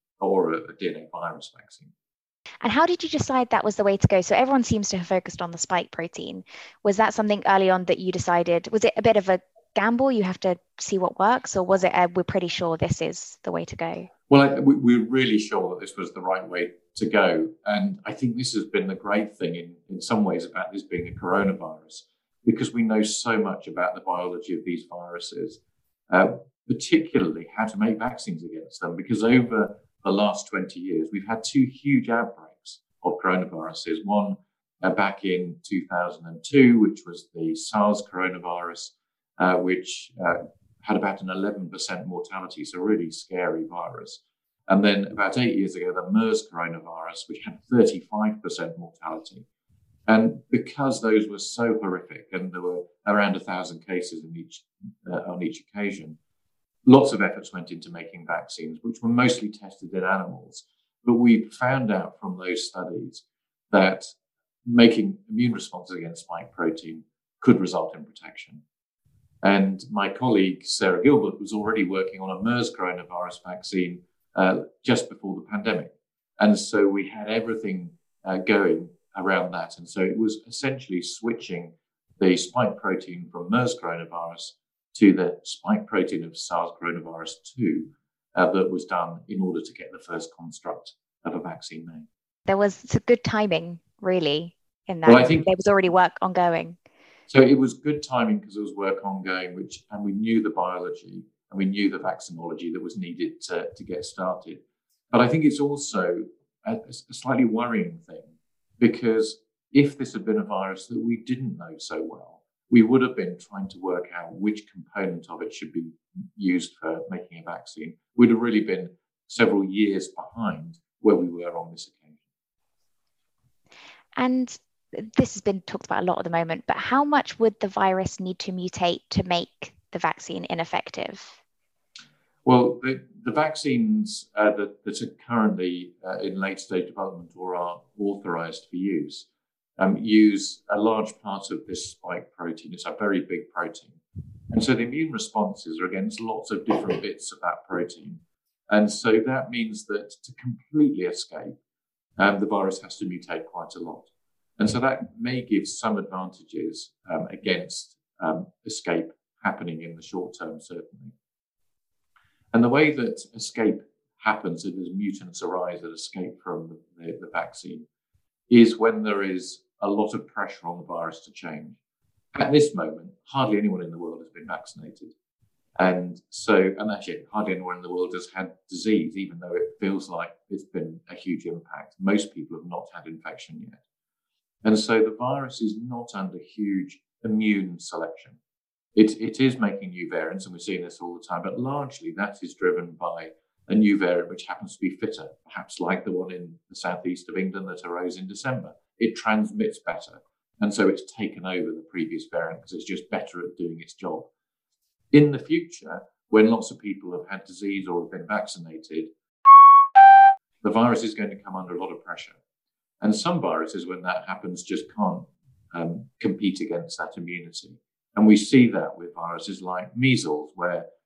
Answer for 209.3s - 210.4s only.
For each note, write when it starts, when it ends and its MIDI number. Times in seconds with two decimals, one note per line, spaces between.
209.46 209.81 85
209.96 210.29 79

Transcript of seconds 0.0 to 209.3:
or a, a DNA virus vaccine. And how did you decide that was the way to go? So everyone seems to have focused on the spike protein. Was that something early on that you decided? Was it a bit of a gamble? You have to see what works, or was it a, we're pretty sure this is the way to go? Well, I, we, are really sure that this was the right way to go. And I think this has been the great thing in, in some ways about this being a coronavirus, because we know so much about the biology of these viruses, uh, particularly how to make vaccines against them, because over the last 20 years, we've had two huge outbreaks of coronaviruses. One uh, back in 2002, which was the SARS coronavirus, uh, which uh, had about an 11% mortality, so really scary virus. And then about eight years ago, the MERS coronavirus, which had 35% mortality. And because those were so horrific, and there were around a thousand cases each uh, on each occasion, lots of efforts went into making vaccines, which were mostly tested in animals. But we found out from those studies that making immune responses against spike protein could result in protection. And my colleague, Sarah Gilbert, was already working on a MERS coronavirus vaccine uh, just before the pandemic. And so we had everything uh, going around that. And so it was essentially switching the spike protein from MERS coronavirus to the spike protein of SARS coronavirus 2 uh, that was done in order to get the first construct of a vaccine made. There was some good timing, really, in that. Well, I think there was already work ongoing. So it was good timing because there was work ongoing, which and we knew the biology and we knew the vaccinology that was needed to, to get started. But I think it's also a, a slightly worrying thing because if this had been a virus that we didn't know so well, we would have been trying to work out which component of it should be used for making a vaccine. We'd have really been several years behind where we were on this occasion. And this has been talked about a lot at the moment, but how much would the virus need to mutate to make the vaccine ineffective? Well, the, the vaccines uh, that, that, are currently uh, in late stage development or are authorized for use um, use a large part of this spike protein. It's a very big protein. And so the immune responses are against lots of different bits of that protein. And so that means that to completely escape, um, the virus has to mutate quite a lot. And so that may give some advantages um, against um, escape happening in the short term, certainly. And the way that escape happens, as mutants arise that escape from the, the, the vaccine, is when there is a lot of pressure on the virus to change. At this moment, hardly anyone in the world has been vaccinated. And so, and actually, hardly anyone in the world has had disease, even though it feels like it's been a huge impact. Most people have not had infection yet. And so the virus is not under huge immune selection. It, it is making new variants, and we're seeing this all the time, but largely that is driven by a new variant which happens to be fitter, perhaps like the one in the southeast of England that arose in December it transmits better. And so it's taken over the previous variant because it's just better at doing its job. In the future, when lots of people have had disease or have been vaccinated,